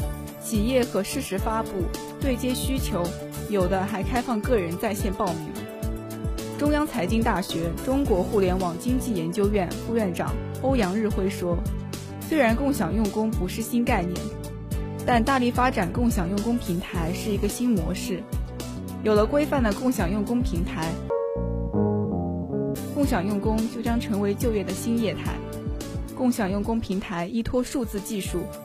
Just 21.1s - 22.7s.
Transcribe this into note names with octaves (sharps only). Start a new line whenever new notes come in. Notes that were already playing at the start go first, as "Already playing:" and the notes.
Already playing: A#4 C#5
A#1
G#2 D#3 G#3
F2
C#3 G#3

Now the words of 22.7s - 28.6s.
共享用工就将成为就业的新业态。共享用工平台依托数字技术，